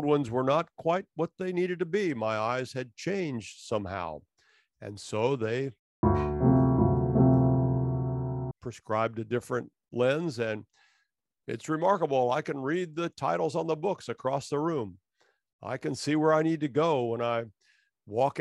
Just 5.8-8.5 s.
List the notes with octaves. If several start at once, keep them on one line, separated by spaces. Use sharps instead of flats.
D2
C3 F3 A3
D2
C3 F3 A3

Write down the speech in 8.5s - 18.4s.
prescribed a different lens, and it's remarkable. I can read the titles on the books across the room. I can see where I need to go when I walk